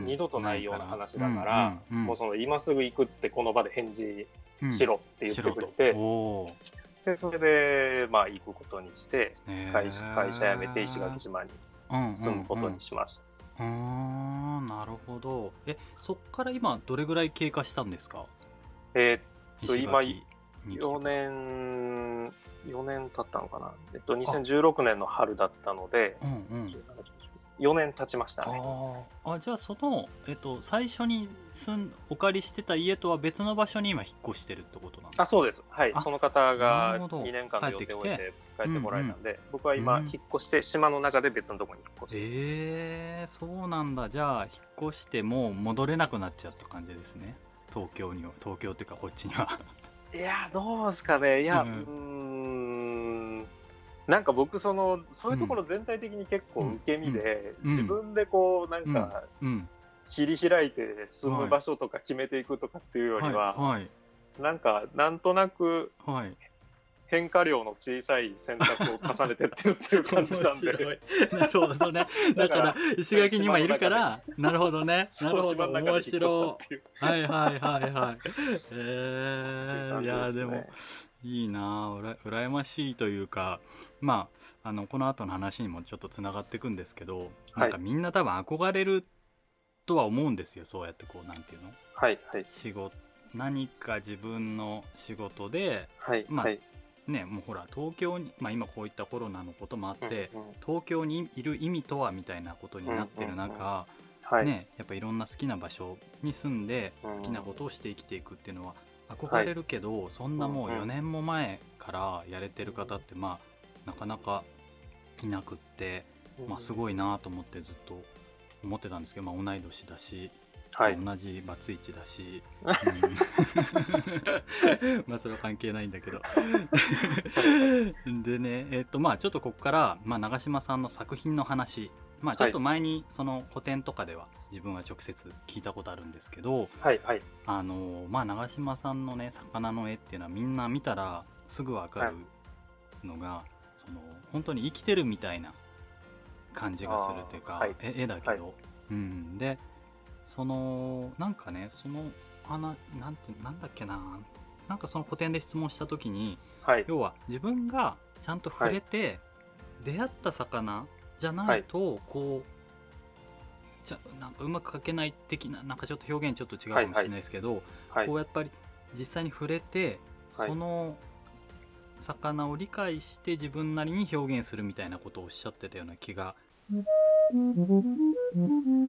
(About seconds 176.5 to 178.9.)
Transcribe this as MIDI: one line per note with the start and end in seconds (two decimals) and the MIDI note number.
176.69 176.80 56
176.86 177.27 75
177.32 177.51 59
177.55 177.66 53
177.68 177.82 55
177.82 177.97 59
177.97 178.11 63
178.14 178.29 71
178.33 178.46 53
178.48 178.59 62
178.64 178.83 60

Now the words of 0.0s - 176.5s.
二度とないような話だから、うんうんうん。もうその今すぐ行くってこの場で返事うんしろって言ってくれて、おー。でそれでまあ行くことにして会社会社辞めて石垣島に住むことにしました、うーんなるほど。えそっから今どれぐらい経過したんですか？えーっと今石垣 に来て4年、4年経ったのかな。えっと、2016年の春だったので、うんうん 4年経ちましたね。あーあじゃあその、えっと、最初に住んお借りしてた家とは別の場所に今引っ越してるってことなんですか？あ、そうです。はいあ。その方ながるほど2年間の予定を終えて 帰ってこられたんで、僕はうん今、引っ越して、島の中で別のところに引っ越して。えー、そうなんだじゃあ引っ越してもう戻れなくなっちゃった感じですね東京には東京っていうかこっちにはいや、どうですかね。いや、うん。なんか僕、その、そういうところ全体的に結構受け身で、うん。自分でこう、なんか、うん。切り開いて住む場所とか決めていくとかっていうよりは、はい。なんか、なんとなくはい、はい、変化量の小さい選択を重ねてってるっていう感じなんで。なるほどね。だから石垣に今いるからなるほどね。なるほど。面白はいはいはいはい。えー、いやでもいいな。あうら羨ましいというかまああのこの後の話にもちょっとつながっていくんですけど、なんかみんな多分憧れるとは思うんですよそうやってこうなんていうの？はいはい。仕事何か自分の仕事ではいまあはい。ねもうほら東京に、まあ、今こういったコロナのこともあって、うんうん。東京にいる意味とはみたいなことになってる中、はい。ね、やっぱいろんな好きな場所に住んでうん好きなことをして生きていくっていうのは憧れるけど、そんなもううんうん。4年も前からやれてる方ってま あなかなかいなくって、まあ、すごいなと思ってずっと思ってたんですけど、まあ、同い年だし、はい。同じバツイチだし、 うん。まあそれは関係ないんだけど。でねえっとまあちょっとここから、まあ、長嶋さんの作品の話。まあちょっと前にその古典とかでは自分は直接聞いたことあるんですけどはいはい。あのまあ長嶋さんのね魚の絵っていうのはみんな見たらすぐわかるのが、その本当に生きてるみたいな感じがするっていうか、はい。え絵だけど、うん。でそのなんかねその花なんてなんだっけな。なんかその古典で質問した時にはい。要は自分がちゃんと触れて出会った魚じゃないとこうじゃなんかうまく描けない的ななんかちょっと表現ちょっと違うかもしれないですけど、はい。こうやっぱり実際に触れてはい。その魚を理解して自分なりに表現するみたいなことをおっしゃってたような気が